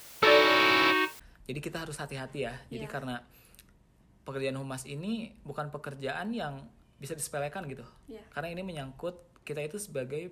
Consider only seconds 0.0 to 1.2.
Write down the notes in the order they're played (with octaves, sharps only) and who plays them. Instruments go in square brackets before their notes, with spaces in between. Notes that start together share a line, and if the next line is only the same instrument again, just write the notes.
[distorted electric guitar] C#4 E4 [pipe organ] D#4 F#4 [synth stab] A4 D5